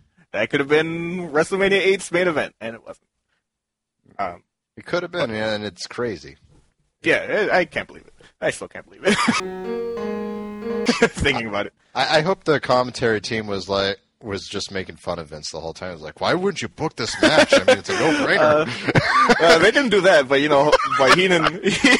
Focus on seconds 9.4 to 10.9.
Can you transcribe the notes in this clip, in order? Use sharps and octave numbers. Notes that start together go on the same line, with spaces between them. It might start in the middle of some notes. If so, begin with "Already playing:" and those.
Already playing: F#3
A#3
G#3
A#3
G#3